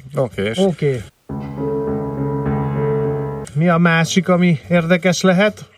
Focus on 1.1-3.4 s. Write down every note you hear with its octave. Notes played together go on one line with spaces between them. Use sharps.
C#2
C#3 A3
C#2
C#3 A3
C#2
C#3 A3
C#2